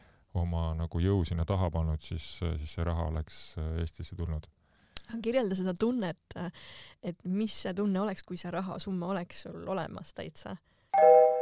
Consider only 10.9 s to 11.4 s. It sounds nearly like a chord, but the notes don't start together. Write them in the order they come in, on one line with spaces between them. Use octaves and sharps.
G5 D#5 B4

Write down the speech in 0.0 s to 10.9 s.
oma nagu jõu sinna taha pannud, siis, siis see raha oleks Eestisse tulnud kirjelda seda tunnet, et mis see tunne oleks, kui see rahasumma oleks sul olemas täitsa